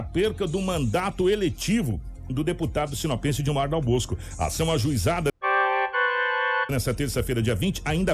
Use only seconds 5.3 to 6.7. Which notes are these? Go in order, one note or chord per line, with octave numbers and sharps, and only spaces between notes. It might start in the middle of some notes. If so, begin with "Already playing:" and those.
G4 C5 D5 G5 A5 C#6
B4 C5 A5 C6 C#6 F#6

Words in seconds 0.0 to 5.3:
perca do mandato eletivo do deputado sinopense Dilmar Dal Bosco. A ação ajuizada